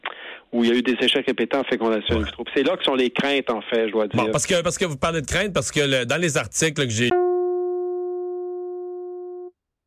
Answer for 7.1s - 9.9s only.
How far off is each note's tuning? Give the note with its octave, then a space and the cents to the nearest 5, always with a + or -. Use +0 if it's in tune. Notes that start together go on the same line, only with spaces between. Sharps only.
F4 +45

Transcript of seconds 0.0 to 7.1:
où il y a eu des échecs répétés en fécondation vitro. C'est là que sont les craintes, en fait, je dois dire. parce que parce que vous parlez de craintes, parce que dans les articles que j'ai